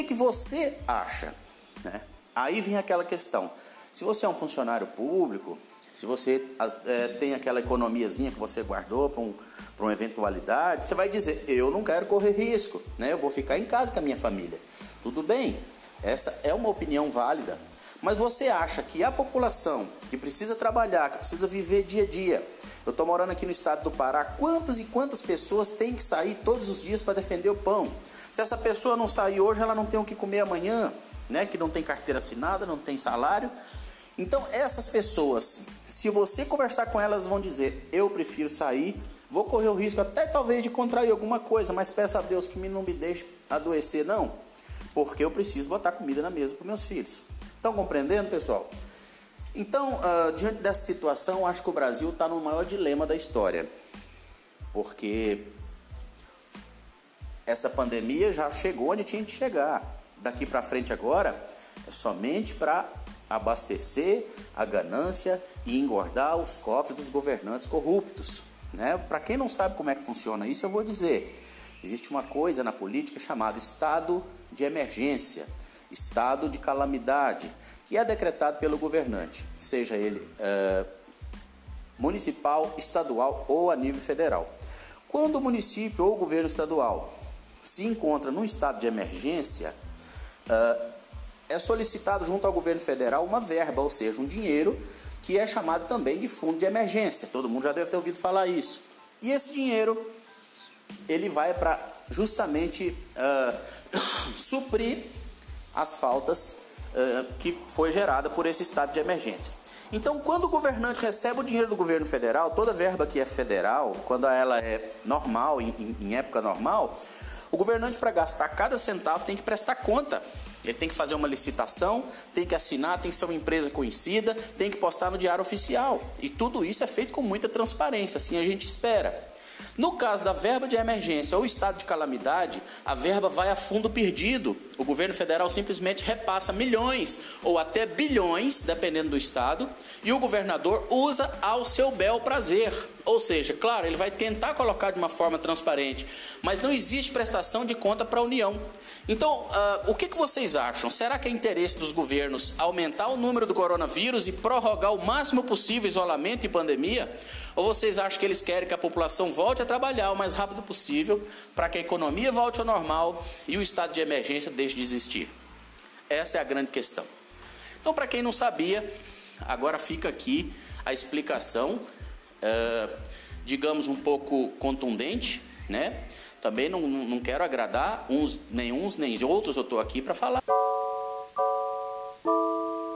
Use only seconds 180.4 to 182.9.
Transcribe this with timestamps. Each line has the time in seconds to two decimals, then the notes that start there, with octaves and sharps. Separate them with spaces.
180.48 A4 C#5 F#5 B5 D6
181.36 A4 C#5 F#5 B5 D6
182.25 E4 A4 E5 B5 D6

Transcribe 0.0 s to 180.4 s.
que você acha? Né? Aí vem aquela questão. Se você é um funcionário público, se você é, tem aquela economiazinha que você guardou para um, uma eventualidade, você vai dizer: Eu não quero correr risco, né? eu vou ficar em casa com a minha família. Tudo bem, essa é uma opinião válida. Mas você acha que a população que precisa trabalhar, que precisa viver dia a dia, eu estou morando aqui no estado do Pará, quantas e quantas pessoas têm que sair todos os dias para defender o pão? Se essa pessoa não sair hoje, ela não tem o que comer amanhã, né? Que não tem carteira assinada, não tem salário. Então, essas pessoas, se você conversar com elas, vão dizer: Eu prefiro sair, vou correr o risco até talvez de contrair alguma coisa, mas peço a Deus que não me deixe adoecer, não, porque eu preciso botar comida na mesa para meus filhos. Estão compreendendo, pessoal? Então, uh, diante dessa situação, acho que o Brasil está no maior dilema da história, porque essa pandemia já chegou onde tinha que chegar. Daqui para frente agora é somente para abastecer a ganância e engordar os cofres dos governantes corruptos. Né? Para quem não sabe como é que funciona isso, eu vou dizer: existe uma coisa na política chamada estado de emergência estado de calamidade, que é decretado pelo governante, seja ele é, municipal, estadual ou a nível federal. Quando o município ou o governo estadual se encontra num estado de emergência, é, é solicitado junto ao governo federal uma verba, ou seja, um dinheiro que é chamado também de fundo de emergência. Todo mundo já deve ter ouvido falar isso. E esse dinheiro ele vai para justamente uh, suprir as faltas uh, que foi gerada por esse estado de emergência. Então, quando o governante recebe o dinheiro do governo federal, toda verba que é federal, quando ela é normal, em, em época normal, o governante, para gastar cada centavo, tem que prestar conta. Ele tem que fazer uma licitação, tem que assinar, tem que ser uma empresa conhecida, tem que postar no diário oficial. E tudo isso é feito com muita transparência, assim a gente espera. No caso da verba de emergência ou estado de calamidade, a verba vai a fundo perdido. O governo federal simplesmente repassa milhões ou até bilhões, dependendo do estado, e o governador usa ao seu bel prazer. Ou seja, claro, ele vai tentar colocar de uma forma transparente, mas não existe prestação de conta para a União. Então, uh, o que, que vocês acham? Será que é interesse dos governos aumentar o número do coronavírus e prorrogar o máximo possível isolamento e pandemia? Ou vocês acham que eles querem que a população volte a trabalhar o mais rápido possível para que a economia volte ao normal e o estado de emergência deixe de existir? Essa é a grande questão. Então, para quem não sabia, agora fica aqui a explicação, uh, digamos, um pouco contundente, né? Também não, não quero agradar uns, nem uns nem outros, eu estou aqui para falar